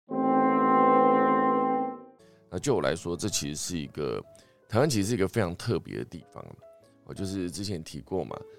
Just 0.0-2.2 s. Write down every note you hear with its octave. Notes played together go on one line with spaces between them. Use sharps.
A1 D#3 B3 C4